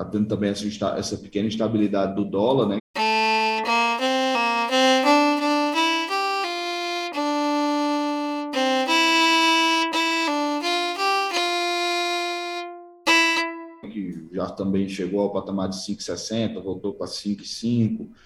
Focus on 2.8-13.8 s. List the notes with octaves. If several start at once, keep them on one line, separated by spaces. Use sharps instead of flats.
A3
A#3
C4
A#3
C4
D4
D4
E4
G4
F4
D4
C4
E4
E4
D4
F4
G4
F4
E4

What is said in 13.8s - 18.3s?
Que já também chegou ao patamar de 5,60, voltou para 5,5,